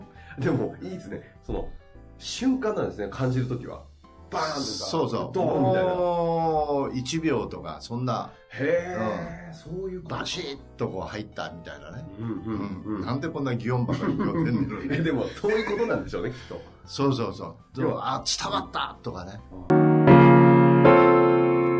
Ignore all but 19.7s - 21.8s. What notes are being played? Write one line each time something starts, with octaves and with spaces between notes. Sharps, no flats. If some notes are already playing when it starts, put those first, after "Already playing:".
Already playing: D#3 F#3 A#3 C#4 F#4
C#3 F3 A#3
C4 F4 A4 C#5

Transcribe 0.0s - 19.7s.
う。でも、いいですね。その、瞬間なんですね、感じるときは。バーンとか、そうそう。ドーンみたいな。もう、1秒とか、そんな、へ え、そういうこと。バシッとこう入ったみたいなね。うんうんうん。なんでこんな擬音ばかり言ってんねん え、でも、そういうことなんでしょうね、きっと。そうそうそう。でも、あ、伝わったとかね。